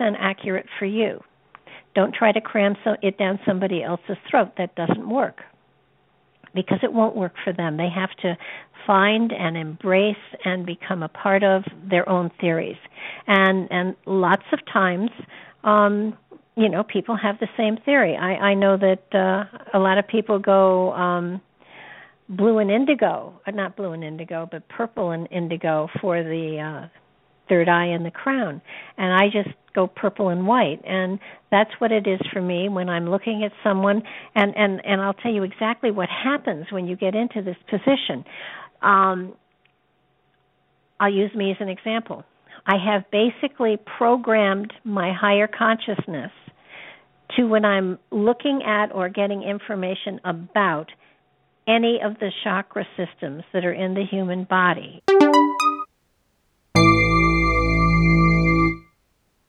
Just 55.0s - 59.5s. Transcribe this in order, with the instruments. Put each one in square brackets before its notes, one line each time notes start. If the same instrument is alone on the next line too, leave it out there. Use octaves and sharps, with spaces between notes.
[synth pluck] G4
D4
B5
D#6
[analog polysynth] A1 E3 D6 C7